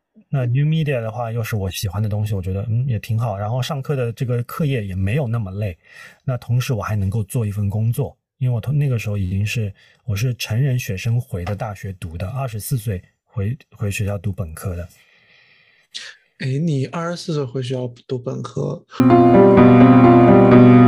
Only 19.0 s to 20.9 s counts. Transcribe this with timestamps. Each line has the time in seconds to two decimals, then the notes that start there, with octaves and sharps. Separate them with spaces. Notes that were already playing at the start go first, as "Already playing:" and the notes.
Already playing: B2 C4
19.10 F4
19.34 G3
19.57 B2
19.80 C4
20.04 F4
20.28 G3
20.51 B2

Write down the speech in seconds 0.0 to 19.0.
那 new media 的话，又是我喜欢的东西，我觉得嗯也挺好。然后上课的这个课业也没有那么累。那同时我还能够做一份工作，因为我同那个时候已经是我是成人学生回的大学读的，二十四岁回回学校读本科的。哎，你二十四岁回学校读本科